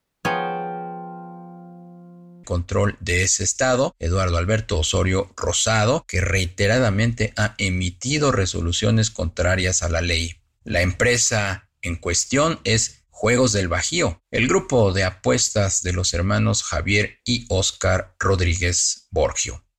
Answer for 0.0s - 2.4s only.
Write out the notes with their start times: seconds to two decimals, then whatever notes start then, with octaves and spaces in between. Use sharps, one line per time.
0.25 F3 B3 G#4 C#5 G5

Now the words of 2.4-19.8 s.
control de ese estado, Eduardo Alberto Osorio Rosado, que reiteradamente ha emitido resoluciones contrarias a la ley. La empresa en cuestión es Juegos del Bajío, el grupo de apuestas de los hermanos Javier y Oscar Rodríguez Borgio.